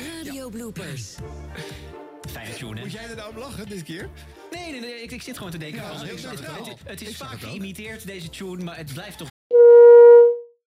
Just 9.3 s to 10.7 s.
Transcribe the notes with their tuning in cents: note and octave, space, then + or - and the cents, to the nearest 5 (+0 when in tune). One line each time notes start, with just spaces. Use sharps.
A#4 +30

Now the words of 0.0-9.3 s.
Radio Bloopers. Fijne tune, hè? Moet jij er nou om lachen dit keer? Nee, nee, nee ik, ik zit gewoon te denken. Ja, van, ik het, het Ik is vaak geïmiteerd, deze tune, maar het blijft toch